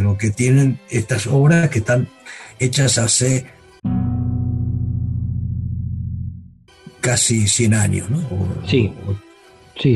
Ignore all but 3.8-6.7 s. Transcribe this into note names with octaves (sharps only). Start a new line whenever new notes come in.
F1 A#2 F#3 B3